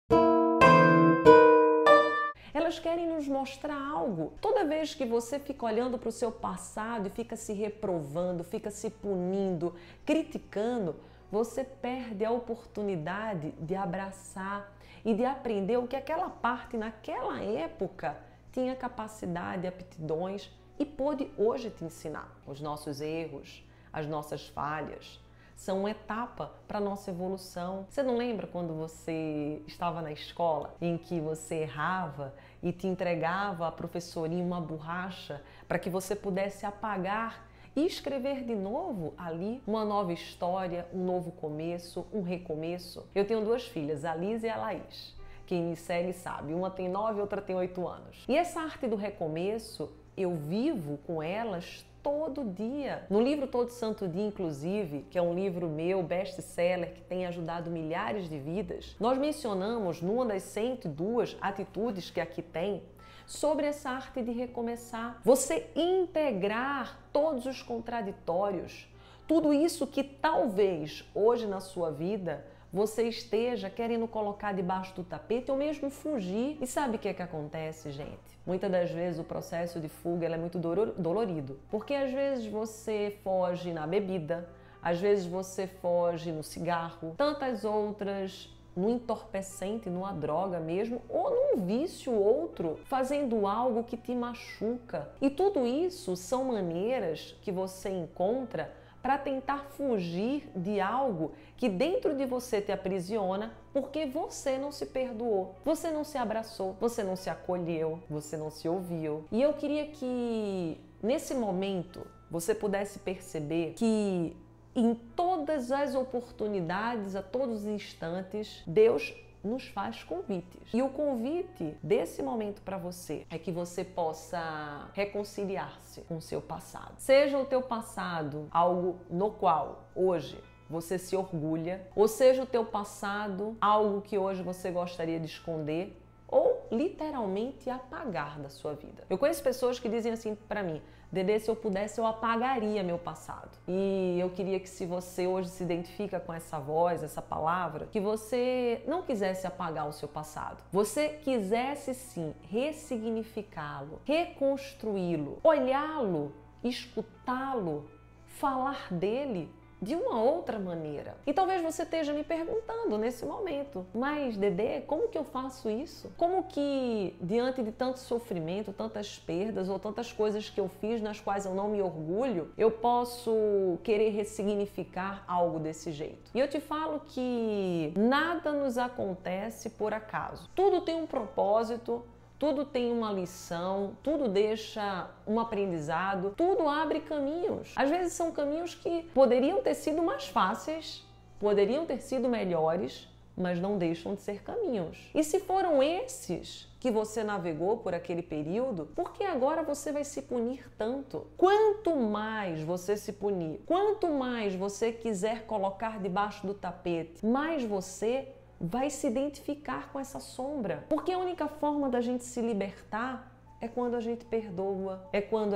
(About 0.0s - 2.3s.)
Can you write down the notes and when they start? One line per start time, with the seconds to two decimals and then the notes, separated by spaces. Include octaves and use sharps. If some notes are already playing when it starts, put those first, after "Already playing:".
0.11 A#3 E4
0.61 D3 E3 B3 C5
1.25 D#4 A#4 B4
1.86 D5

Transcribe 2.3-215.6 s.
Elas querem nos mostrar algo. Toda vez que você fica olhando para o seu passado e fica se reprovando, fica se punindo, criticando, você perde a oportunidade de abraçar e de aprender o que aquela parte naquela época tinha capacidade, aptidões e pôde hoje te ensinar. Os nossos erros, as nossas falhas, são uma etapa para a nossa evolução. Você não lembra quando você estava na escola em que você errava e te entregava a professorinha uma borracha para que você pudesse apagar e escrever de novo ali uma nova história, um novo começo, um recomeço? Eu tenho duas filhas, a Liz e a Laís. Quem me segue sabe, uma tem nove, outra tem oito anos. E essa arte do recomeço, eu vivo com elas todo dia. No livro Todo Santo Dia, inclusive, que é um livro meu, best-seller, que tem ajudado milhares de vidas, nós mencionamos numa das 102 atitudes que aqui tem sobre essa arte de recomeçar. Você integrar todos os contraditórios, tudo isso que talvez hoje na sua vida você esteja querendo colocar debaixo do tapete ou mesmo fugir. E sabe o que é que acontece, gente? Muitas das vezes o processo de fuga é muito dolorido, porque às vezes você foge na bebida, às vezes você foge no cigarro, tantas outras no entorpecente, numa droga mesmo, ou num vício outro, fazendo algo que te machuca. E tudo isso são maneiras que você encontra para tentar fugir de algo que dentro de você te aprisiona porque você não se perdoou, você não se abraçou, você não se acolheu, você não se ouviu. E eu queria que nesse momento você pudesse perceber que em todas as oportunidades, a todos os instantes, Deus nos faz convites. E o convite desse momento para você é que você possa reconciliar-se com o seu passado. Seja o teu passado algo no qual hoje você se orgulha, ou seja o teu passado algo que hoje você gostaria de esconder, ou literalmente apagar da sua vida. Eu conheço pessoas que dizem assim para mim: Dede, se eu pudesse, eu apagaria meu passado. E eu queria que, se você hoje se identifica com essa voz, essa palavra, que você não quisesse apagar o seu passado. Você quisesse sim ressignificá-lo, reconstruí-lo, olhá-lo, escutá-lo, falar dele de uma outra maneira. E talvez você esteja me perguntando nesse momento, mas Dedê, como que eu faço isso? Como que diante de tanto sofrimento, tantas perdas ou tantas coisas que eu fiz nas quais eu não me orgulho, eu posso querer ressignificar algo desse jeito? E eu te falo que nada nos acontece por acaso. Tudo tem um propósito, tudo tem uma lição, tudo deixa um aprendizado, tudo abre caminhos. Às vezes são caminhos que poderiam ter sido mais fáceis, poderiam ter sido melhores, mas não deixam de ser caminhos. E se foram esses que você navegou por aquele período, por que agora você vai se punir tanto? Quanto mais você se punir, quanto mais você quiser colocar debaixo do tapete, mais você vai se identificar com essa sombra. Porque a única forma da gente se libertar é quando a gente perdoa, é quando